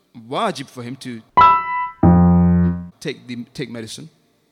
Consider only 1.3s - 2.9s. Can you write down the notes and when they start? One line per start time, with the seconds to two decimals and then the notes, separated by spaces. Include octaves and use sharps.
1.37 B5 E6
2.03 F2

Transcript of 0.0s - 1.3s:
wajib for him to